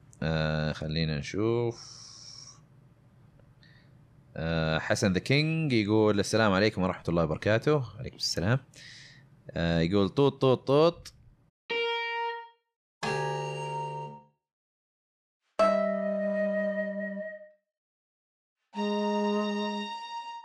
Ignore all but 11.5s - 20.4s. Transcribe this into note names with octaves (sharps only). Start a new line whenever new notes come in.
A#4
D2 G4 G#5 A#5
G3 D#5 E5
G#3 A#5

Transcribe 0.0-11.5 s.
آه خلينا نشوف. آه حسن the king يقول السلام عليكم ورحمة الله وبركاته. عليكم السلام. آه يقول طوط طوط طوط.